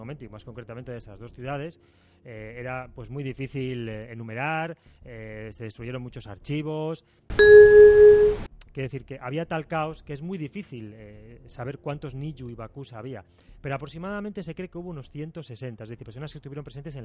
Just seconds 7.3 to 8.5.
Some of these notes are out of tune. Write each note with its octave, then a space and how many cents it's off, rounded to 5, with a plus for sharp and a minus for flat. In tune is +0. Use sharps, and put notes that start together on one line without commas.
G#4 +15